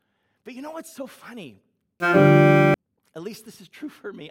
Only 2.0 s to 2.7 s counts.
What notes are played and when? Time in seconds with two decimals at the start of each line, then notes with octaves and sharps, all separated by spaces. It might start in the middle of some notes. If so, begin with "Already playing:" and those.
2.02 F3
2.13 D3 F3 G3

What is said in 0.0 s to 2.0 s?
But you know what's so funny?